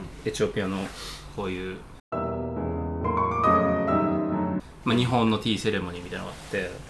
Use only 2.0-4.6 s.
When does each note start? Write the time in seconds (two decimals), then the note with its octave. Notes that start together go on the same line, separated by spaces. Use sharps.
2.12 E2 B2 G3 A#3 E5 E6
2.56 E2 C#3 E3 G#3
3.00 A2 F#3 A#3 C6
3.17 C#6
3.31 D6
3.44 F2 C#3 F#3 A3 D#5 D#6
3.87 F#2 D#3 G3 E5 E6
4.32 F#2 D3 F#3 A3